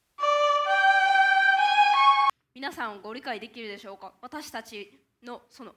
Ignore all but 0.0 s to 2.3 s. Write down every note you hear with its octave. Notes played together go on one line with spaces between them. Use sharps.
D5
G5
G#5
C#6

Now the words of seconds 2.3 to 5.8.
皆さんご理解できるでしょうか私たちのその、